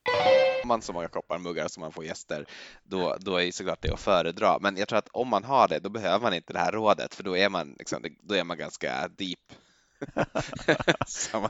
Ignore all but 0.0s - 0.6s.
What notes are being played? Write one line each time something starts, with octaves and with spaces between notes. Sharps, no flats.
B4
D5
F#5
C5